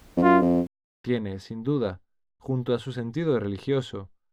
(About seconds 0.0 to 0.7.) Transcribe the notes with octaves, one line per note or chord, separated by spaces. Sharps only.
F2
F#2 F4
F2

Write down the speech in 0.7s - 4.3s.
tiene, sin duda, junto a su sentido religioso,